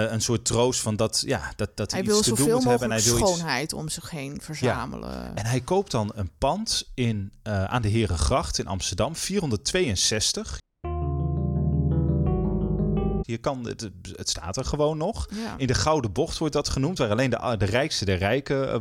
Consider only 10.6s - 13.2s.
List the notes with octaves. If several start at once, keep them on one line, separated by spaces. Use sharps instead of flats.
D#2 F4
C#3
E3
G3
D#2
C#3
E3
G3
G#1 F#4
G#2
D#3
G#3
G#1 G4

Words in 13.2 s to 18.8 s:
Je kan, het, het staat er gewoon nog. Ja. In de Gouden Bocht wordt dat genoemd, waar alleen de, de rijkste der rijken eh,